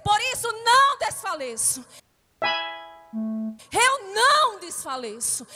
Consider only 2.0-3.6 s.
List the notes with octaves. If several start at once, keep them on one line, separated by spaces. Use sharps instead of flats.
E5 G#5 B5
A3